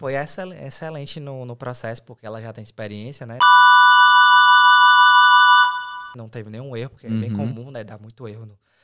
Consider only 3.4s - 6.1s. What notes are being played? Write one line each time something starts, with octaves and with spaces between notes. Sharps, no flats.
B5 D6 F#6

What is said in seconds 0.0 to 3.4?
foi excel- excelente no, no processo, porque ela já tem experiência, né?